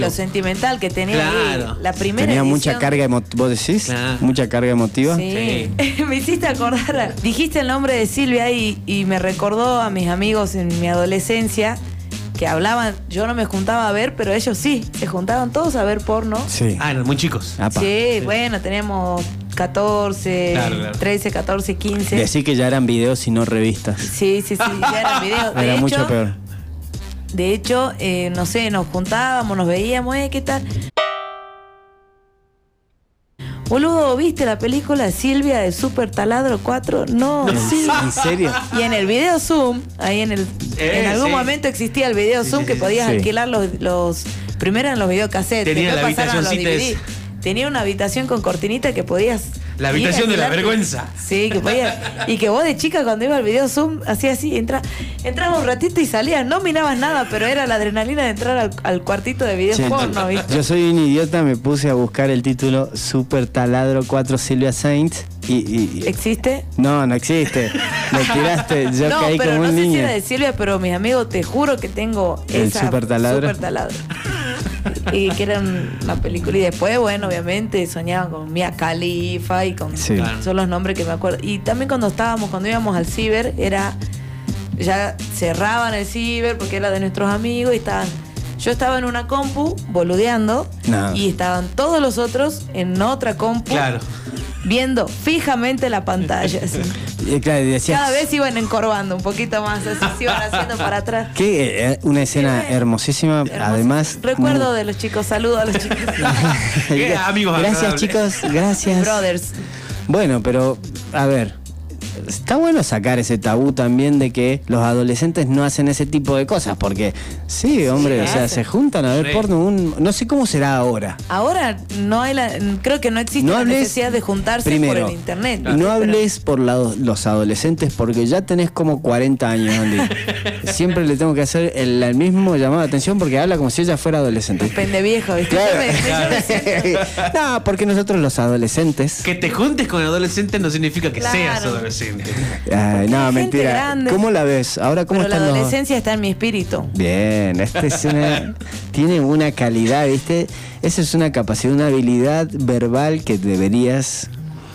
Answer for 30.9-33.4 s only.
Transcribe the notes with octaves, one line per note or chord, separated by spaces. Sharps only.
G4 D#5 E5 F#5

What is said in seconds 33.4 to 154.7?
Boludo, ¿viste la película Silvia de Super Taladro 4? No, ¿En, sí. en serio? Y en el video Zoom, ahí en el Eh, en algún sí. momento existía el video Sí, Zoom sí, que podías sí. alquilar los, los primero eran los videocassettes, Tenía después la los. Tenía una habitación con cortinita que podías La habitación de la vergüenza. Sí, que podías y que vos de chica cuando iba al video Zoom hacías así, entra, entrabas un ratito y salías, no mirabas nada, pero era la adrenalina de entrar al, al cuartito de video Che, porno, ¿viste? Yo soy un idiota, me puse a buscar el título Super Taladro 4 Silvia Saints y, y- y- ¿Existe? no, no existe. Me tiraste, yo no, caí pero como no un sé si niño. era de Silvia, pero mis amigos, te juro que tengo ¿El esa super taladro? super taladro. y que era un- una película. Y después, bueno, obviamente soñaban con Mia Khalifa y con. Sí. Son los nombres que me acuerdo. Y también cuando estábamos, cuando íbamos al ciber, era. Ya cerraban el ciber porque era de nuestros amigos y estaban. Yo estaba en una compu boludeando No. y estaban todos los otros en otra compu Claro. Viendo fijamente la pantalla. así. Y claro, y decías, Cada vez iban encorvando un poquito más, así se iban haciendo para atrás. que eh, una escena Sí. hermosísima, Hermoso. además. Recuerdo muy- de los chicos, saludo a los chicos. Qué amigos Gracias agradables. chicos, gracias. Brothers. Bueno, pero a ver, está bueno sacar ese tabú también de que los adolescentes no hacen ese tipo de cosas, porque sí, hombre, o sea, hacen. se juntan a ver Sí. porno, un- no sé cómo será ahora. Ahora no hay la, creo que no existe No la hables- necesidad de juntarse primero, por el internet. No ¿viste? hables por la- los adolescentes porque ya tenés como 40 años, Andy. Siempre le tengo que hacer el, el mismo llamado de atención porque habla como si ella fuera adolescente. Pero pende viejo, ¿viste? Claro. No, porque nosotros los adolescentes. Que te juntes con adolescentes no significa que Claro. seas adolescente. Ay, no, hay gente mentira. grande. ¿Cómo la ves? Ahora, ¿cómo Pero la los- adolescencia está en mi espíritu. Bien, esta es una, tiene una calidad, ¿viste? Esa es una capacidad, una habilidad verbal que deberías.